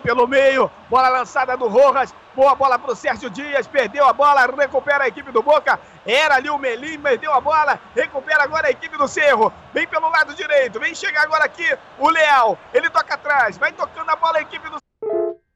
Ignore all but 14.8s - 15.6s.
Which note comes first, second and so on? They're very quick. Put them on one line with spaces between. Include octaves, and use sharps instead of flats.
A4 G#4 E5 F4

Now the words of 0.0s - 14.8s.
pelo meio, bola lançada do Rojas, boa bola pro Sérgio Dias, perdeu a bola, recupera a equipe do Boca. Era ali o Melim, perdeu a bola, recupera agora a equipe do Cerro. Vem pelo lado direito, vem chegar agora aqui o Leal. Ele toca atrás, vai tocando a bola a equipe do